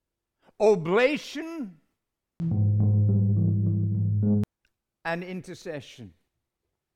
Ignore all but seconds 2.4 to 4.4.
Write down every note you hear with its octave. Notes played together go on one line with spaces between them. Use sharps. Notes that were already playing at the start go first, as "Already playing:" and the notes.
Already playing: E3
G#2
G#2
G3
E3
E3
G#2
G#3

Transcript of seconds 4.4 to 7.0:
and intercession.